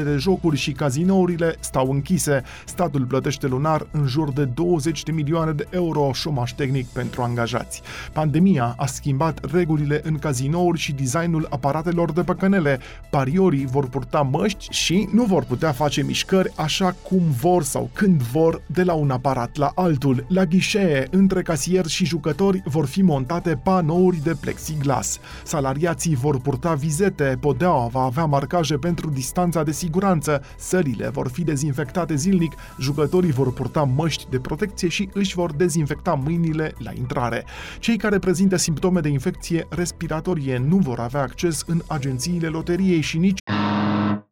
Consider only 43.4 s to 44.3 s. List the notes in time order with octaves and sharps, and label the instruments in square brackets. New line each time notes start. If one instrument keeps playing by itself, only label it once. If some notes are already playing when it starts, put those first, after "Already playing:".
[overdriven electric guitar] G#2 D3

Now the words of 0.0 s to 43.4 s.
de jocuri și cazinourile stau închise. Statul plătește lunar în jur de 20 de milioane de euro șomaș tehnic pentru angajați. Pandemia a schimbat regulile în cazinouri și designul aparatelor de păcănele. Pariorii vor purta măști și nu vor putea face mișcări așa cum vor sau când vor de la un aparat la altul. La ghișee, între casier și jucători vor fi montate panouri de plexiglas. Salariații vor purta vizete, podeaua va avea marcaje pentru distanța de siguranță, sălile vor fi dezinfectate zilnic, jucătorii vor purta măști de protecție și își vor dezinfecta mâinile la intrare. Cei care prezintă simptome de infecție respiratorie nu vor avea acces în agențiile loteriei și nici